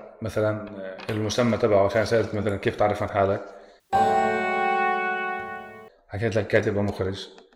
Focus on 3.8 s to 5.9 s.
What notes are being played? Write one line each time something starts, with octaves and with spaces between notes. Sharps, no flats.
F#3 G#3 A3 F#4 G5